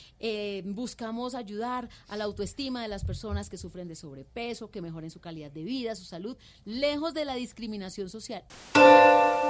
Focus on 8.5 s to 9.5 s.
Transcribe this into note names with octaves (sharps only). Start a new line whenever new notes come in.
D4 B4 C5 F5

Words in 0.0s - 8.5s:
Eh, buscamos ayudar a la autoestima de las personas que sufren de sobrepeso, que mejoren su calidad de vida, su salud, lejos de la discriminación social.